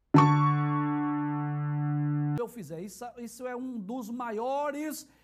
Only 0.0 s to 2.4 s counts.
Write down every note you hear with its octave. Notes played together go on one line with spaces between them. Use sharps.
D3 A5 C#6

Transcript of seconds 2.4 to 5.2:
eu fizer. Isso, isso é um dos maiores